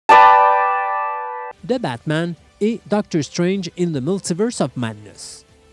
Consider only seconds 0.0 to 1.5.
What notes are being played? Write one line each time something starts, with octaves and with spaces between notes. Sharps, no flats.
B4 D5 G5 A5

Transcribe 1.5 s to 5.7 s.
The Batman et Doctor Strange in the Multiverse of Madness.